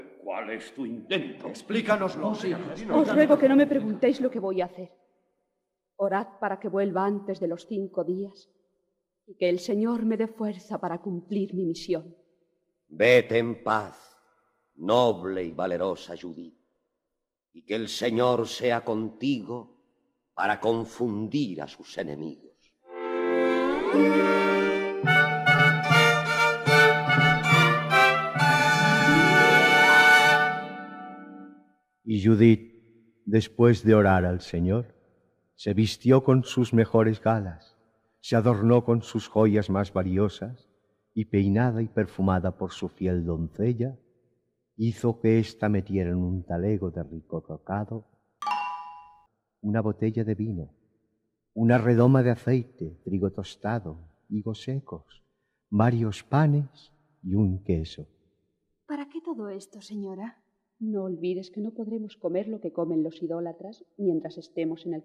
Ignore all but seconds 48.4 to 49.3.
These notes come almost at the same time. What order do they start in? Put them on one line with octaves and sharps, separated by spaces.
D6 G#5 B5